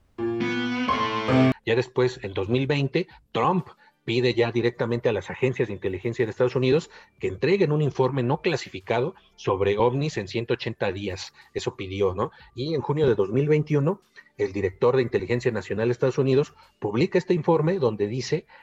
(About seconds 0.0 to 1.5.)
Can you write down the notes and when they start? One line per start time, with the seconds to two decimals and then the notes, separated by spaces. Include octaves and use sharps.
0.18 A#2
0.41 B3
0.88 A4 C#5 C6
1.28 C3